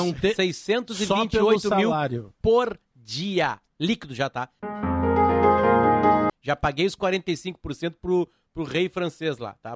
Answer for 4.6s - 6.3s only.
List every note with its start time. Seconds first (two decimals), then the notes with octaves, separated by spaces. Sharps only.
4.63 G#3
4.83 F2
5.03 G#3 A#4
5.16 G#4
5.23 G#3
5.29 F4 A#4
5.43 G#3 G#4 C5
5.58 C5
5.63 A#2 F4 A#4
5.83 G#3 D#4 G#4
6.03 G#3 D#4 G#4